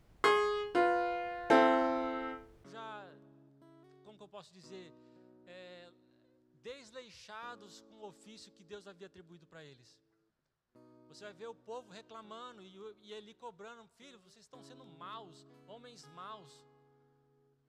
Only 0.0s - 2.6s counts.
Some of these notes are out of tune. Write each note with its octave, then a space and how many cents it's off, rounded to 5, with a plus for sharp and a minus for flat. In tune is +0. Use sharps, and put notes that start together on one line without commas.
G#4 +0 C6 +40
F4 +5 B4 +0
C4 +0 E4 +35 A4 +0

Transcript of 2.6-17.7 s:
já, como que eu posso dizer, é, desleixados com o ofício que Deus havia atribuído para eles. Você vai ver o povo reclamando e, e ele cobrando: Filho, vocês estão sendo maus, homens maus.